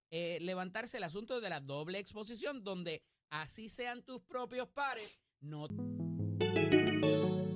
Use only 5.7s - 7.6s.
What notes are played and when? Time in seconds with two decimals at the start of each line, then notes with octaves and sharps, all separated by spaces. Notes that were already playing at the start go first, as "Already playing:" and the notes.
Already playing: G#2 E3 G#3
5.79 B3
5.99 E3
6.20 G#2
6.40 F#3 F#4 A4
6.56 E4 G#4
6.61 D#3
6.72 D#4 F#4
6.82 A3 D#4 F#4
7.03 D#3 A4 C#5
7.23 F#3